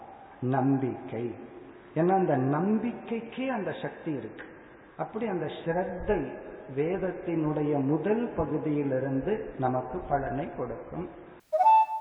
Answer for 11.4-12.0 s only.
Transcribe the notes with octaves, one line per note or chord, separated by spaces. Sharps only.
D#5
F#5
A5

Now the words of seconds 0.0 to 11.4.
நம்பிக்கை. ஏன்னா அந்த நம்பிக்கைக்கே அந்த சக்தி இருக்கு. அப்படி அந்த ஸ்ரத்தை வேதத்தினுடைய முதல் பகுதியிலிருந்து நமக்கு பலனை கொடுக்கும்.